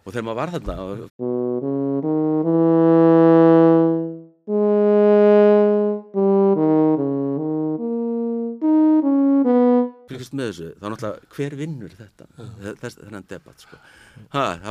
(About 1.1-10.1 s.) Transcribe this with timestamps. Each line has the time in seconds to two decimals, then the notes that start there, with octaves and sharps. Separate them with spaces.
1.20 B2
1.62 C#3
2.03 D#3
2.44 E3
4.50 G#3
6.15 G3
6.56 D#3
6.98 C#3
7.38 D#3
7.79 A#3
8.62 D#4
9.03 C#4
9.45 B3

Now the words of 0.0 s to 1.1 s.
og þegar maður var þarna og